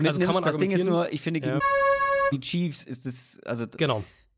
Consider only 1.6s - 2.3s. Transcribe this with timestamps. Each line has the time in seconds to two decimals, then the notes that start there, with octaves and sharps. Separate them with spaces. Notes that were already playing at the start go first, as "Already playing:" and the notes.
Already playing: C#5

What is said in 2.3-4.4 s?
die Chiefs ist es, also Genau.